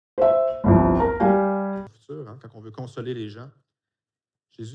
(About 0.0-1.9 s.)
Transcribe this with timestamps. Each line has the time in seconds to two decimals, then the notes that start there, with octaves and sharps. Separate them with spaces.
0.18 C5 E5
0.64 G1 C2 F2
1.00 A#4
1.20 G3 G4 F5 G#5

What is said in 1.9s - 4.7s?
futures, hein, quand on veut consoler les gens. Jésus